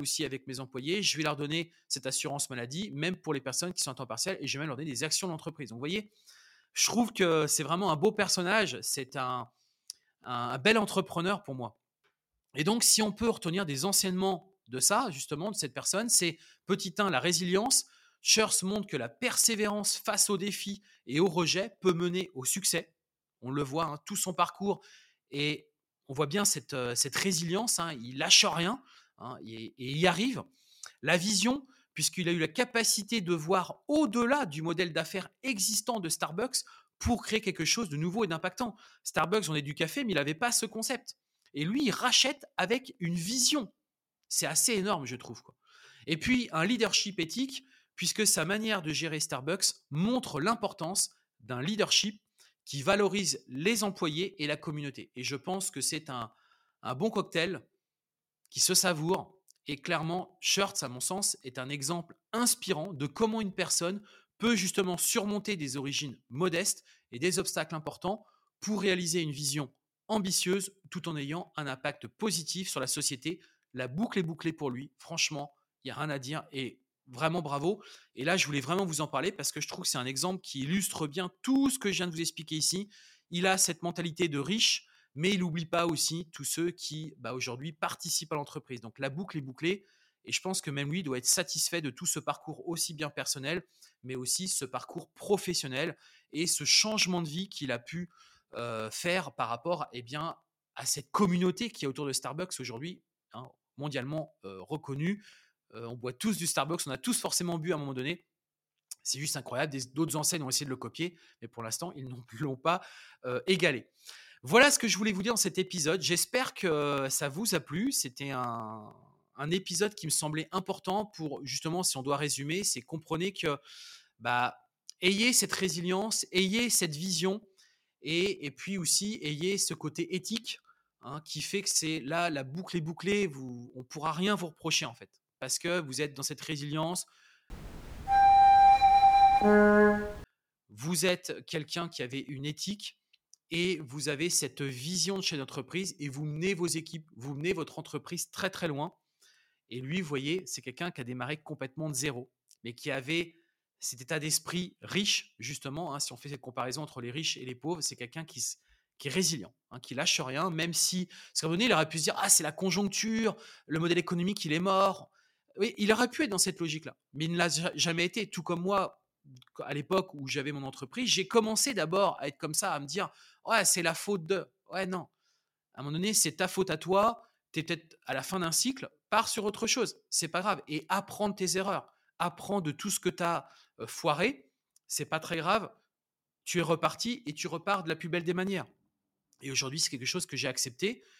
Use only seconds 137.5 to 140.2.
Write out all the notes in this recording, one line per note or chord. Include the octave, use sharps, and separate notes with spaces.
G5
G#3